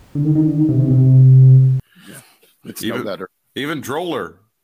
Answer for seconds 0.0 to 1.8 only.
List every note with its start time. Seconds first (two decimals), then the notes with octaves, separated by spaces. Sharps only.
0.15 D3
0.24 D#3
0.35 D#3
0.47 D3
0.57 D#3
0.69 C3
0.80 C3
0.90 C3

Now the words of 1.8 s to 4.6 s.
Yeah, it's even, no better. Even droller.